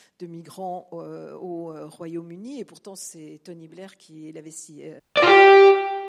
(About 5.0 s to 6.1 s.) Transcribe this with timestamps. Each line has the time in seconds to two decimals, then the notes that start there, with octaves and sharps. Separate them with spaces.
5.17 D5
5.22 F4
5.27 G4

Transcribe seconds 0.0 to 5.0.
migrants euh, au Royaume-Uni, et pourtant c'est Tony Blair qui l'avait